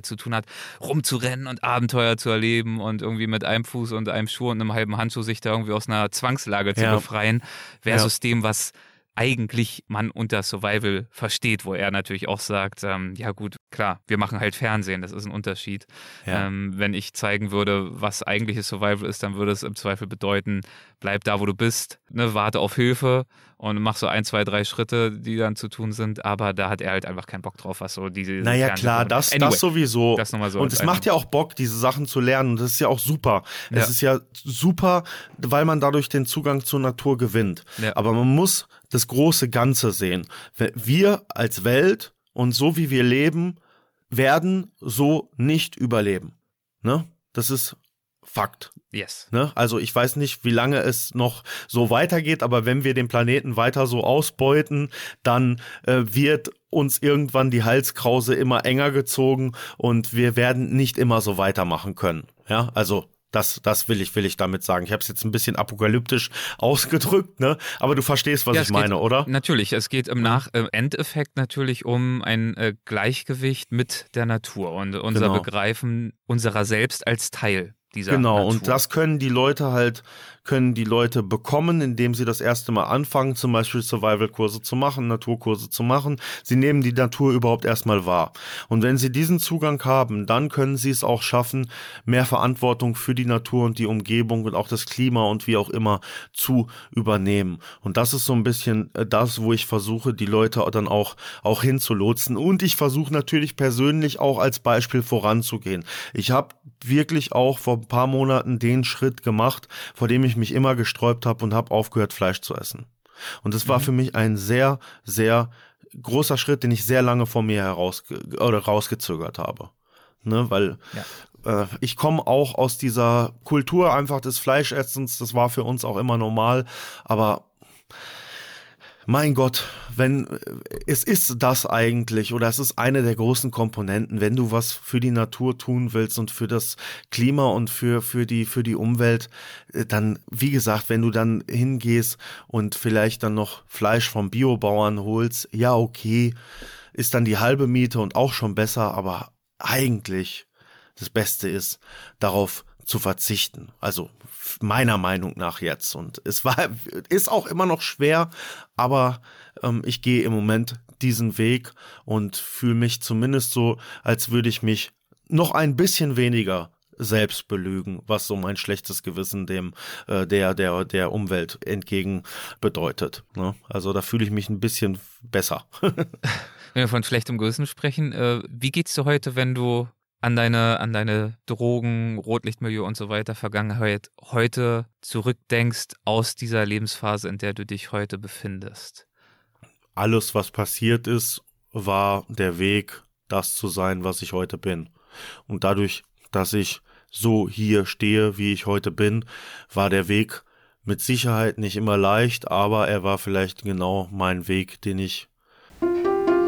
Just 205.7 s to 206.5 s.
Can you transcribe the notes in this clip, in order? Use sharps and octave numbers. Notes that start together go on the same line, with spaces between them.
F4
G4
F4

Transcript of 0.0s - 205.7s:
zu tun hat, rumzurennen und Abenteuer zu erleben und irgendwie mit einem Fuß und einem Schuh und einem halben Handschuh sich da irgendwie aus einer Zwangslage zu ja. befreien, versus ja. dem, was eigentlich man unter Survival versteht, wo er natürlich auch sagt, ähm, ja gut, klar, wir machen halt Fernsehen, das ist ein Unterschied. Ja. Ähm, wenn ich zeigen würde, was eigentliches Survival ist, dann würde es im Zweifel bedeuten, bleib da, wo du bist, ne, warte auf Hilfe und mach so ein, zwei, drei Schritte, die dann zu tun sind, aber da hat er halt einfach keinen Bock drauf, was so diese. Naja, klar, das, anyway, das sowieso. Das nochmal so und es macht ja auch Bock, diese Sachen zu lernen und das ist ja auch super. Ja. Es ist ja super, weil man dadurch den Zugang zur Natur gewinnt. Ja. Aber man muss das große Ganze sehen. Wir als Welt und so wie wir leben, werden so nicht überleben. Ne? Das ist Fakt. Yes. Ne? Also ich weiß nicht, wie lange es noch so weitergeht, aber wenn wir den Planeten weiter so ausbeuten, dann äh, wird uns irgendwann die Halskrause immer enger gezogen und wir werden nicht immer so weitermachen können. Ja, also das, das will ich, will ich damit sagen. Ich habe es jetzt ein bisschen apokalyptisch ausgedrückt, ne? Aber du verstehst, was ja, ich meine, geht, oder? Natürlich, es geht im Nach im Endeffekt natürlich um ein äh, Gleichgewicht mit der Natur und unser genau. Begreifen unserer selbst als Teil dieser Genau, Natur. und das können die Leute halt, können die Leute bekommen, indem sie das erste Mal anfangen, zum Beispiel Survival-Kurse zu machen, Naturkurse zu machen. Sie nehmen die Natur überhaupt erstmal wahr. Und wenn sie diesen Zugang haben, dann können sie es auch schaffen, mehr Verantwortung für die Natur und die Umgebung und auch das Klima und wie auch immer zu übernehmen. Und das ist so ein bisschen äh, das, wo ich versuche, die Leute dann auch, auch hinzulotsen. Und ich versuche natürlich persönlich auch als Beispiel voranzugehen. Ich habe wirklich auch vor ein paar Monaten den Schritt gemacht, vor dem ich mich immer gesträubt habe und habe aufgehört, Fleisch zu essen. Und es war für mich ein sehr, sehr großer Schritt, den ich sehr lange vor mir heraus oder rausgezögert habe. Ne, weil äh, ich komme auch aus dieser Kultur einfach des Fleischessens, das war für uns auch immer normal, aber mein Gott, wenn es ist das eigentlich oder es ist eine der großen Komponenten, wenn du was für die Natur tun willst und für das Klima und für für die für die Umwelt, äh, dann wie gesagt, wenn du dann hingehst und vielleicht dann noch Fleisch vom Biobauern holst, ja okay, ist dann die halbe Miete und auch schon besser, aber eigentlich das Beste ist, darauf zu verzichten. Also meiner Meinung nach jetzt. Und es war, ist auch immer noch schwer, aber ähm, ich gehe im Moment diesen Weg und fühle mich zumindest so, als würde ich mich noch ein bisschen weniger selbst belügen, was so mein schlechtes Gewissen dem äh, der der der Umwelt entgegen bedeutet. Ne? Also da fühle ich mich ein bisschen besser. wenn wir von schlechtem Gewissen sprechen, äh, wie geht's dir heute, wenn du an deine, an deine Drogen, Rotlichtmilieu und so weiter Vergangenheit heute zurückdenkst aus dieser Lebensphase, in der du dich heute befindest? Alles, was passiert ist, war der Weg, das zu sein, was ich heute bin. Und dadurch, dass ich so hier stehe, wie ich heute bin, war der Weg mit Sicherheit nicht immer leicht, aber er war vielleicht genau mein Weg, den ich